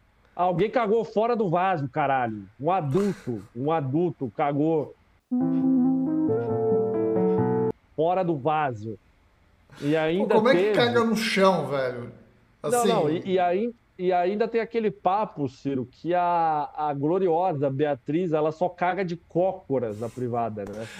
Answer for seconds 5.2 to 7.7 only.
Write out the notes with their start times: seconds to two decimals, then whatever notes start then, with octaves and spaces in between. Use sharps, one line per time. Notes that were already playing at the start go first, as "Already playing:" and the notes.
5.31 B3
5.40 E3 C4
5.62 E3 C4
5.77 B3
5.84 E3 C4
6.06 C4 D#4
6.27 A#2 A4
6.37 A#4
6.47 A#2 A4
6.71 G3
6.94 E4
7.16 F#3
7.38 B2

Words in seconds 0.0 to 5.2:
Alguém cagou fora do vaso, caralho. Um adulto, um adulto cagou